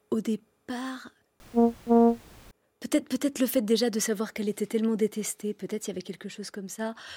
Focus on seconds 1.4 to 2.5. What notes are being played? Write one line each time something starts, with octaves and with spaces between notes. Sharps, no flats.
A#3
A#3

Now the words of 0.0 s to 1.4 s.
au départ,